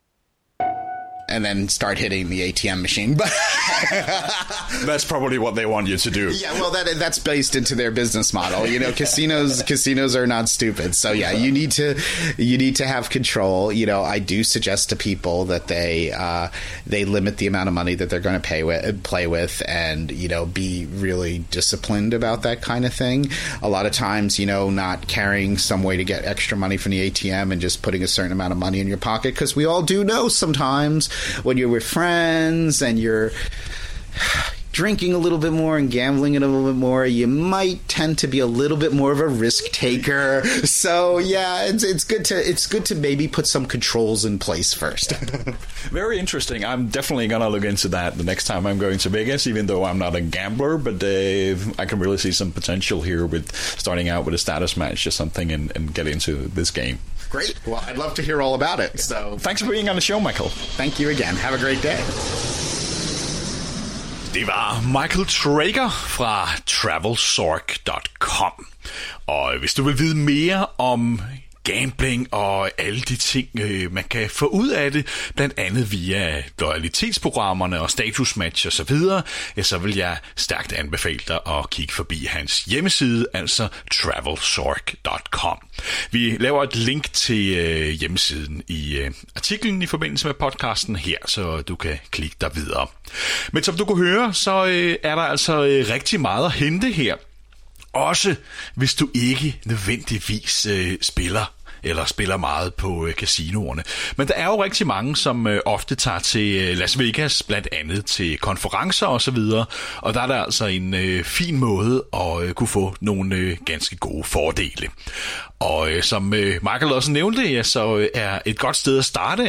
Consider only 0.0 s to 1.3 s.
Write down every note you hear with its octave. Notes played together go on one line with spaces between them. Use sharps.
F#5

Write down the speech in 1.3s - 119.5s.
and then start hitting the ATM machine. But that's probably what they want you to do. Yeah, well, that that's based into their business model. You know, casinos casinos are not stupid. So yeah, you need to you need to have control. You know, I do suggest to people that they uh, they limit the amount of money that they're going to pay with, play with, and you know, be really disciplined about that kind of thing. A lot of times, you know, not carrying some way to get extra money from the ATM and just putting a certain amount of money in your pocket because we all do know sometimes when you're with friends and you're drinking a little bit more and gambling a little bit more, you might tend to be a little bit more of a risk taker. So yeah, it's it's good to it's good to maybe put some controls in place first. Very interesting. I'm definitely gonna look into that the next time I'm going to Vegas, even though I'm not a gambler. But uh, I can really see some potential here with starting out with a status match or something and, and get into this game. Great. Well, I'd love to hear all about it. So thanks for being on the show, Michael. Thank you again. Have a great day. Det var Michael Traeger fra travelsork.com. Og hvis du vil vide mere om gambling og alle de ting, øh, man kan få ud af det, blandt andet via loyalitetsprogrammerne og statusmatch og så videre, ja, så vil jeg stærkt anbefale dig at kigge forbi hans hjemmeside, altså travelsork.com. Vi laver et link til øh, hjemmesiden i øh, artiklen i forbindelse med podcasten her, så du kan klikke dig videre. Men som du kunne høre, så øh, er der altså øh, rigtig meget at hente her også hvis du ikke nødvendigvis øh, spiller eller spiller meget på øh, casinoerne. Men der er jo rigtig mange, som øh, ofte tager til øh, Las Vegas, blandt andet til konferencer og så videre, og der er der altså en øh, fin måde at øh, kunne få nogle øh, ganske gode fordele. Og øh, som øh, Michael også nævnte, ja, så øh, er et godt sted at starte